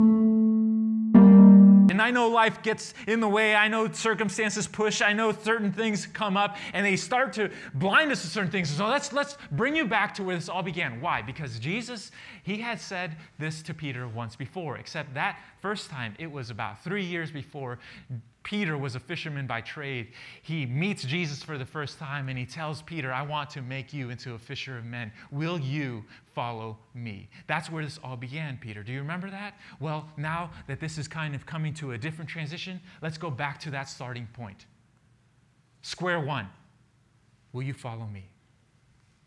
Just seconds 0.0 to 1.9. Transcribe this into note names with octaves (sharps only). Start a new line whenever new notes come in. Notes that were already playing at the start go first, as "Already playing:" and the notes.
Already playing: A3
G3 A#3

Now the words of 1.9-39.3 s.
And I know life gets in the way. I know circumstances push. I know certain things come up and they start to blind us to certain things. So let's, let's bring you back to where this all began. Why? Because Jesus, he had said this to Peter once before, except that first time, it was about three years before Peter was a fisherman by trade. He meets Jesus for the first time and he tells Peter, I want to make you into a fisher of men. Will you follow me? That's where this all began, Peter. Do you remember that? Well, now that this is kind of coming to a different transition, let's go back to that starting point. Square one Will you follow me?